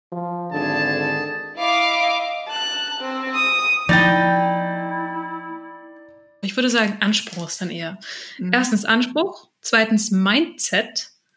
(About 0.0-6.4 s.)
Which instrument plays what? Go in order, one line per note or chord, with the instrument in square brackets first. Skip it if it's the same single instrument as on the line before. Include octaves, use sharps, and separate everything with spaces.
[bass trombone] F3
[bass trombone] G#1 [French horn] D3 [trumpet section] G#4 A5
[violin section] E4 D#5 F5 D6
[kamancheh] A5 F#6
C4
D#6
[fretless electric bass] F3 A#3 [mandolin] D#4 G5 [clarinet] E4 [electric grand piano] D5 A6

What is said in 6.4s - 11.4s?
Ich würde sagen, Anspruch ist dann eher. Mhm. Erstens Anspruch, zweitens Mindset